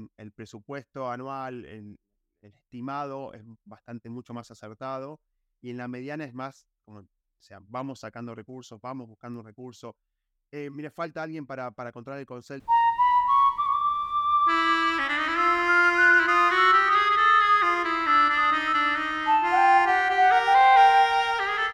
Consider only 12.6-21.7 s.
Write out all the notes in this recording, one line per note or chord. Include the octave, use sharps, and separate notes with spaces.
A#5
B5
C#6
D6
C#6
D6
E4
C#4
D4
D#4
E4
F4 E6
F6
F#6
E4
F4 D#6
F#4
E6
G4
G4 D#6
G#4
G#4
A4
G#4
F4
E4
D4 E6
D4
D#6
D#4
E6
D4
D#4
A5
F4
F#5
G5
G4 F#5
G4
F#5
A#4
G5
C5
A#4
G4
G#4
A4